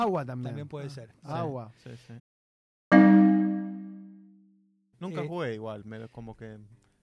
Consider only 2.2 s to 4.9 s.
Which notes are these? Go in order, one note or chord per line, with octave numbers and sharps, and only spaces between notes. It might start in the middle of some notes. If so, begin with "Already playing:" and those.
G3 C4 D#4 F5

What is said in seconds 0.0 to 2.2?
Agua también. También puede ser. Agua. sí, sí.